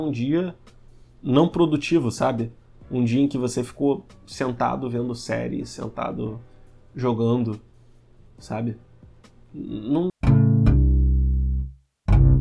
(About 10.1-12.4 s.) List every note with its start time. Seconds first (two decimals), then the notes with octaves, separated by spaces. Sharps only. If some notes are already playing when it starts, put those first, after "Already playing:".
10.23 A2 C#3
10.66 C2 D4
12.08 G1 C2